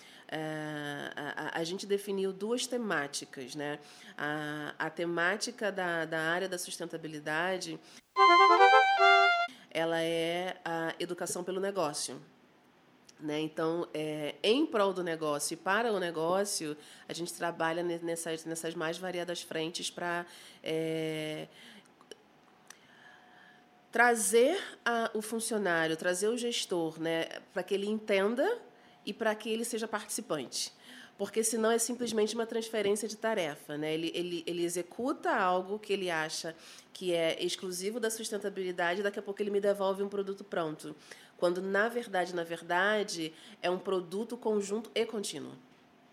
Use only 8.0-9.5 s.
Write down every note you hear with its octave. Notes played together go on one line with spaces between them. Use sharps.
G4 C6
F4
G4
F4 A4
G4 B4 G5
A4 C5
G4 F5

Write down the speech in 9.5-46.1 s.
ela é a educação pelo negócio. Né? Então, é, em prol do negócio e para o negócio, a gente trabalha nessas, nessas mais variadas frentes para é, trazer a, o funcionário, trazer o gestor, né, para que ele entenda e para que ele seja participante porque senão é simplesmente uma transferência de tarefa. Né? Ele, ele, ele executa algo que ele acha que é exclusivo da sustentabilidade, e daqui a pouco ele me devolve um produto pronto. Quando, na verdade, na verdade, é um produto conjunto e contínuo.